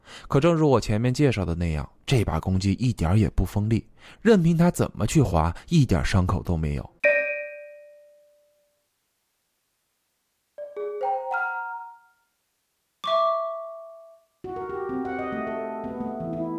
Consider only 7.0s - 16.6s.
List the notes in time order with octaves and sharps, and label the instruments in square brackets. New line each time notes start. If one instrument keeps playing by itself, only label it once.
[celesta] D5 A#6 D7 D#7
D5
G#4
C5 G5 A#5
F#5 A#5 F6
[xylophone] E5 C#6 D6
[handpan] F#4
A#4
G4
C4
F#5
D#5
A3
A4
B3
A3
E3
E4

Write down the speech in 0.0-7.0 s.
可正如我前面介绍的那样，这把攻击一点也不锋利，任凭他怎么去划，一点伤口都没有。